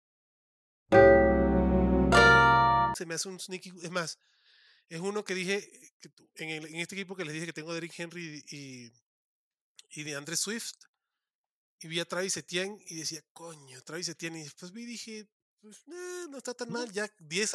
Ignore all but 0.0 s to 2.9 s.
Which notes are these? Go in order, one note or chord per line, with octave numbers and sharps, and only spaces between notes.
C2 A2 C3 F#3 G4
A#4 D5 F5